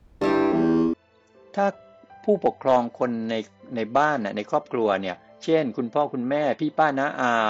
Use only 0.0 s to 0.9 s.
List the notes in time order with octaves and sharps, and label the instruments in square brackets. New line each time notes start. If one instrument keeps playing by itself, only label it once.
[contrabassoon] G2 [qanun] G3 E4 G4
[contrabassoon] E2